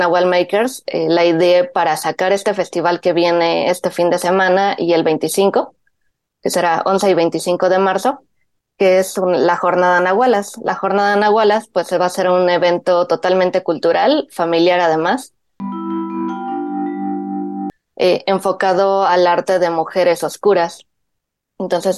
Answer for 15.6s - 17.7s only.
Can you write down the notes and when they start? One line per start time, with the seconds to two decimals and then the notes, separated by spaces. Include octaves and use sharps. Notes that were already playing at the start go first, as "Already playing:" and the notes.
Already playing: G3 B3 B5
15.72 E4
15.90 E4
16.10 B3
16.28 F4 G5
16.48 D4
16.67 G3
16.86 G3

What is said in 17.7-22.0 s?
eh, enfocado al arte de mujeres oscuras. Entonces,